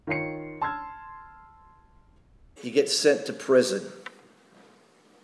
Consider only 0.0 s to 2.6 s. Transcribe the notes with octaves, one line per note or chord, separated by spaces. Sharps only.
D#3 F4 C#5 C7 C#7
A5 C6 E6 F6 G#6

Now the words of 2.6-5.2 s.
He gets sent to prison.